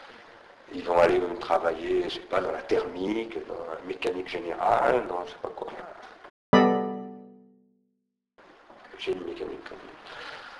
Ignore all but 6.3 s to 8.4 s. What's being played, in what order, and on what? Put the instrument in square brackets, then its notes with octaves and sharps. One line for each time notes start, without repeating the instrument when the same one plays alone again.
[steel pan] G3 B3 A4 D5 D#5 B5